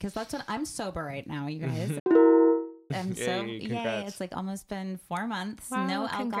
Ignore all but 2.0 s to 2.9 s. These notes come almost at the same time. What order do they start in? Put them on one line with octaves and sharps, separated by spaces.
F#4 E4 A#4